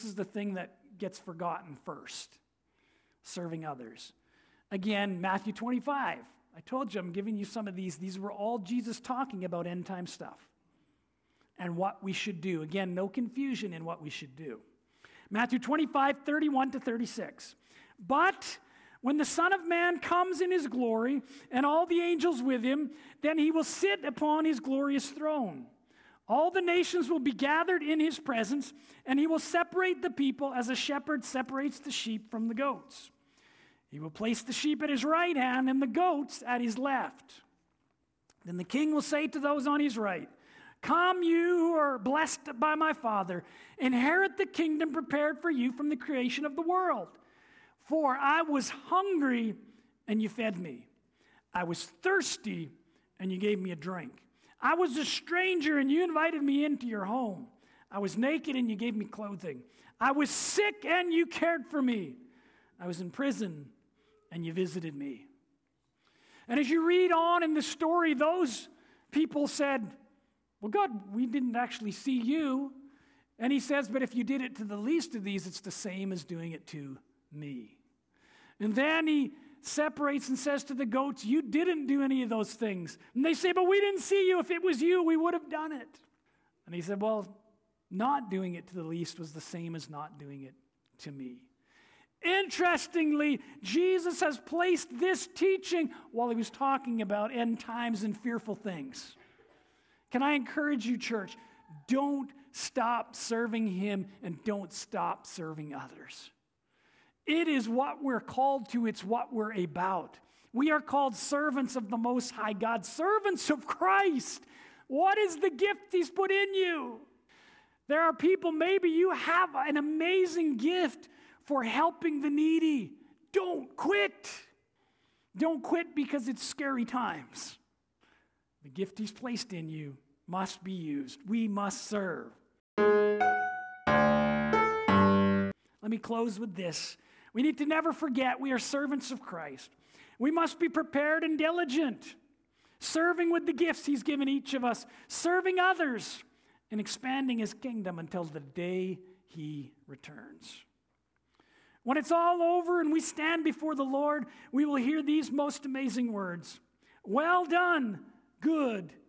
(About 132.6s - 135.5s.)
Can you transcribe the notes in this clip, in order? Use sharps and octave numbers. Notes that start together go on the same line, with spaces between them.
G#3
F#5
D2
A4
G2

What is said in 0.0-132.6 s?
is the thing that gets forgotten first serving others. Again, Matthew 25. I told you I'm giving you some of these. These were all Jesus talking about end time stuff and what we should do. Again, no confusion in what we should do. Matthew 25, 31 to 36. But when the Son of Man comes in his glory and all the angels with him, then he will sit upon his glorious throne. All the nations will be gathered in his presence, and he will separate the people as a shepherd separates the sheep from the goats. He will place the sheep at his right hand and the goats at his left. Then the king will say to those on his right, Come, you who are blessed by my Father, inherit the kingdom prepared for you from the creation of the world. For I was hungry, and you fed me. I was thirsty, and you gave me a drink. I was a stranger, and you invited me into your home. I was naked, and you gave me clothing. I was sick, and you cared for me. I was in prison, and you visited me. And as you read on in the story, those people said, Well, God, we didn't actually see you. And he says, But if you did it to the least of these, it's the same as doing it to me. And then he separates and says to the goats, You didn't do any of those things. And they say, But we didn't see you. If it was you, we would have done it. And he said, Well, not doing it to the least was the same as not doing it to me. Interestingly, Jesus has placed this teaching while he was talking about end times and fearful things. Can I encourage you, church? Don't stop serving him and don't stop serving others. It is what we're called to, it's what we're about. We are called servants of the Most High God, servants of Christ. What is the gift He's put in you? There are people, maybe you have an amazing gift for helping the needy. Don't quit. Don't quit because it's scary times. The gift He's placed in you must be used. We must serve.